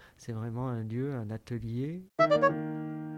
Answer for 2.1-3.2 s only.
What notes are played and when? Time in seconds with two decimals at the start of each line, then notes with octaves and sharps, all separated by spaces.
2.19 D#3 E5
2.31 D5
2.34 A#3
2.42 C#5
2.49 D#3